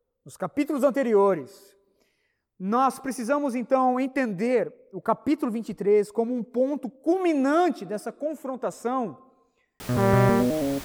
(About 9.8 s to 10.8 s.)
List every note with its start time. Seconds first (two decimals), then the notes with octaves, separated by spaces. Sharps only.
9.89 B2
9.96 A#2 G3
10.13 B2
10.29 A#2
10.39 B2
10.50 D#3
10.61 C#3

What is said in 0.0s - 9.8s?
nos capítulos anteriores, nós precisamos então entender o capítulo 23 como um ponto culminante dessa confrontação